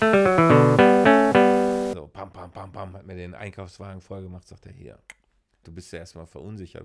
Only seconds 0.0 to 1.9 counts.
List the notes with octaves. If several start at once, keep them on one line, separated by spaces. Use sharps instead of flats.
A3
G3
F#3
E3
B2 D3
G3 B3
A3 C#4
G3 B3